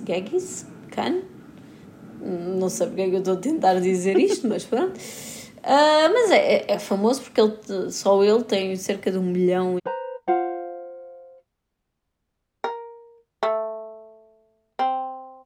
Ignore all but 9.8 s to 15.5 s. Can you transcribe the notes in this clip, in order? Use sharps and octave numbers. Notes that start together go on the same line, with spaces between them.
B4 C5 A#5
F4 C5 F5 F#5
A#4
A3
C4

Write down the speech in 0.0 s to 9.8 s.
Geggis Khan? Não sei porque é que eu estou a tentar dizer isto, mas pronto. Uh, mas é, é, famoso porque ele, só ele tem cerca de um milhão